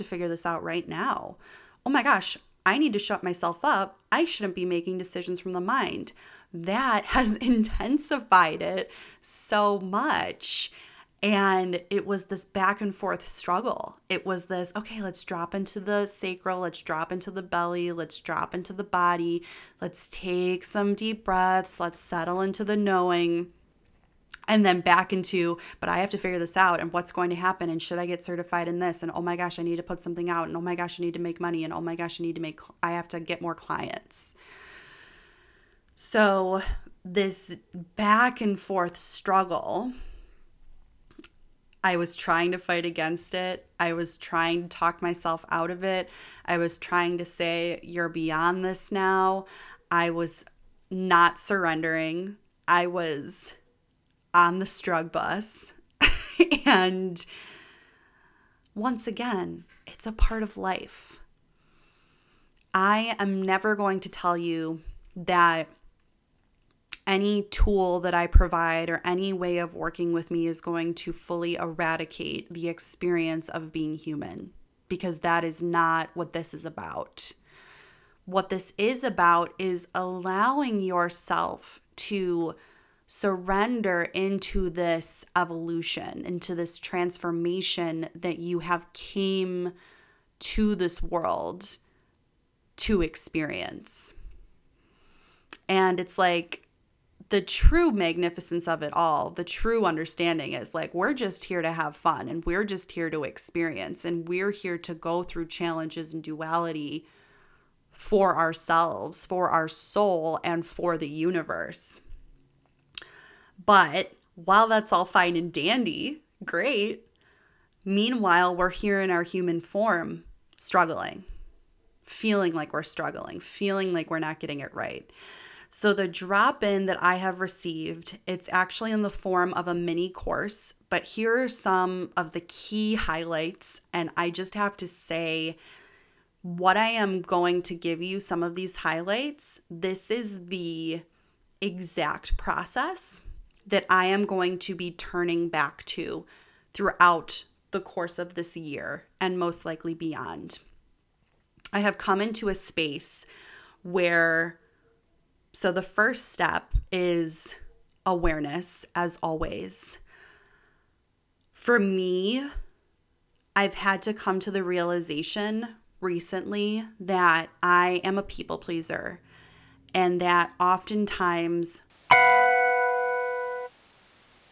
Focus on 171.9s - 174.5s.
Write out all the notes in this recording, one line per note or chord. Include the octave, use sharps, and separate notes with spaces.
B4 F5 F#5 B5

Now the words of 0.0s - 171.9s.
figure this out right now. Oh my gosh, I need to shut myself up. I shouldn't be making decisions from the mind. That has intensified it so much. And it was this back and forth struggle. It was this, okay, let's drop into the sacral, let's drop into the belly, let's drop into the body, let's take some deep breaths, let's settle into the knowing. And then back into, but I have to figure this out and what's going to happen and should I get certified in this and oh my gosh, I need to put something out and oh my gosh, I need to make money and oh my gosh, I need to make, I have to get more clients. So, this back and forth struggle I was trying to fight against it. I was trying to talk myself out of it. I was trying to say, You're beyond this now. I was not surrendering. I was on the strug bus. and once again, it's a part of life. I am never going to tell you that any tool that I provide or any way of working with me is going to fully eradicate the experience of being human because that is not what this is about. What this is about is allowing yourself to surrender into this evolution, into this transformation that you have came to this world to experience. And it's like the true magnificence of it all, the true understanding is like we're just here to have fun and we're just here to experience and we're here to go through challenges and duality for ourselves, for our soul, and for the universe. But while that's all fine and dandy, great, meanwhile, we're here in our human form struggling, feeling like we're struggling, feeling like we're not getting it right. So the drop-in that I have received, it's actually in the form of a mini course, but here are some of the key highlights and I just have to say what I am going to give you some of these highlights. This is the exact process that I am going to be turning back to throughout the course of this year and most likely beyond. I have come into a space where so, the first step is awareness, as always. For me, I've had to come to the realization recently that I am a people pleaser and that oftentimes